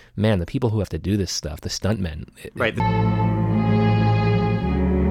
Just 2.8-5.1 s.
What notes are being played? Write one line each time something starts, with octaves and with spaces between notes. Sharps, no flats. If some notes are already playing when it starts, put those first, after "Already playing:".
Already playing: A1 A2 F3 A4
G#4
D2 C#3 F#3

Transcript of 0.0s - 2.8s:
man, the people who have to do this stuff, the stuntmen, it- it Right, the